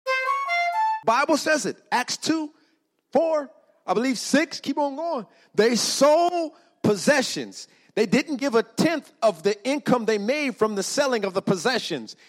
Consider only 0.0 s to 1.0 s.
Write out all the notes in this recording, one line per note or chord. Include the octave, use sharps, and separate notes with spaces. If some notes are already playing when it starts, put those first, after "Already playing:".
C5
C#6
F5
A5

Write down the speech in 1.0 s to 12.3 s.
Bible says it. Acts 2, 4, I believe 6. Keep on going. They sold possessions. They didn't give a tenth of the income they made from the selling of the possessions.